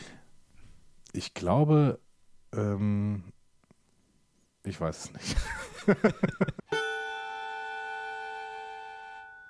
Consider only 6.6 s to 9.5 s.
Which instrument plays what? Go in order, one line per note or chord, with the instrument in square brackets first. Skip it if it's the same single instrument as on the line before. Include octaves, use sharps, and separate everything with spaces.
[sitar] A4 [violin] G5 A5 [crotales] F#6